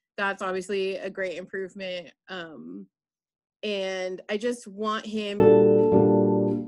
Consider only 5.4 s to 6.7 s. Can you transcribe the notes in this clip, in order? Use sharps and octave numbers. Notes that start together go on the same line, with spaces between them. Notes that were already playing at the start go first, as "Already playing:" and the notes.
Already playing: A#2 G3 A#3 D4 F#4 A4
A#2 G3 A#3 D4 F#4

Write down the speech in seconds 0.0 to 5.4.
that's obviously a great improvement. Um, and I just want him.